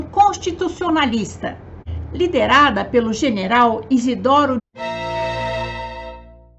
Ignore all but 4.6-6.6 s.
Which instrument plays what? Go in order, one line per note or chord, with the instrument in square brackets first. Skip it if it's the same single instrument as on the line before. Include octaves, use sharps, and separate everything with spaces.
[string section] A#1 A#2 C5 E5 A#5